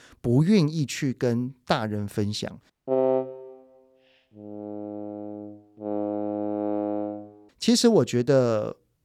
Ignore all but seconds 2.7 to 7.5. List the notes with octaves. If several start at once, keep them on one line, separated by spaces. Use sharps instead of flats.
C3
G#2
G#2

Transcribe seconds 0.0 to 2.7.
不愿意。去跟大人分享。